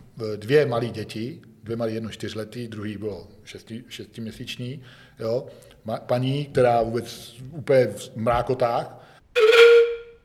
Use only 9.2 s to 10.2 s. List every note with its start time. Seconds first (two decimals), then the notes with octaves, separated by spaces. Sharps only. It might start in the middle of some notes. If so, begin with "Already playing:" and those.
9.36 B4
9.41 A4
9.46 A#4
9.51 B4
9.56 A#4